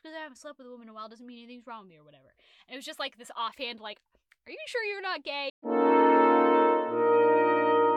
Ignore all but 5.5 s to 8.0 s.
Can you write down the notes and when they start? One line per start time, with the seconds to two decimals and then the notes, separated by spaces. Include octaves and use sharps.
5.65 A#3 C#4 D#4 F4 F#4 A4
6.90 A#2 D4 D#4 A#4 D#5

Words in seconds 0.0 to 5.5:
because I haven't slept with a woman in a while doesn't mean anything's wrong with me or whatever. And it was just like this offhand, like, are you sure you're not gay?